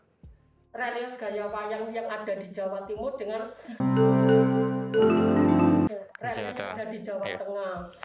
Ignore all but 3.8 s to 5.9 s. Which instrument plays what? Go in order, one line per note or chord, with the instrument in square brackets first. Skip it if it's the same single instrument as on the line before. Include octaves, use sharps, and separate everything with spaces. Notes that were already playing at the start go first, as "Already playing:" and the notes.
Already playing: [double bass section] C3 G3 C4
[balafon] A4
A4
[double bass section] G2 D3 F3 A3 C4 [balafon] A4
[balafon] G4
F4
G4
D4
D#4
F4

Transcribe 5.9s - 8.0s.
relief yang ada di Jawa Iya. Tengah.